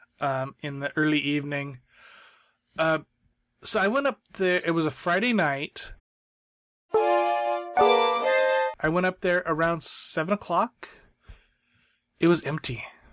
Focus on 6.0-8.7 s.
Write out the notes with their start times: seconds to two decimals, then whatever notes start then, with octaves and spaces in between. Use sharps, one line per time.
6.94 F4 A4 D5 G#5
7.77 A#3 G#4 B4 D5 F#5 A5 D6
8.23 C5 D#5 A5 C7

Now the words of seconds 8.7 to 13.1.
I went up there around seven o'clock. It was empty.